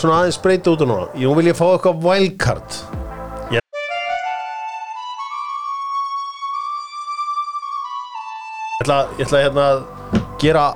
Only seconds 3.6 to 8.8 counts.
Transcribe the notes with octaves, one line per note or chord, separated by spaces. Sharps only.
D5
F5
F#5
A5
B5
C#6
D6
C#6
D6
D6
C#6
B5
B5
A5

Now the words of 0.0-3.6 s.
svona aðeins breyta út og núna Ég vil ég fá eitthvað wildcard Ég